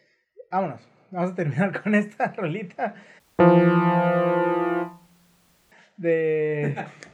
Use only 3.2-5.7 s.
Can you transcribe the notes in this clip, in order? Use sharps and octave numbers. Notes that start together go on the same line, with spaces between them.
E3 F3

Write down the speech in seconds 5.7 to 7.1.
de...